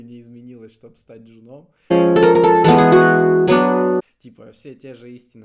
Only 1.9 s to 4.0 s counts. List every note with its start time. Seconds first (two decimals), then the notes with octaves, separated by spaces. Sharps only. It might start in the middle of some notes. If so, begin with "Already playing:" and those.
Already playing: F3 G#3 C#4
2.16 A4
2.23 A#4
2.35 A#4
2.44 A4
2.64 E3 G#3 B3 A4
2.78 G#4
2.92 F#4
3.48 F#3 B3 D4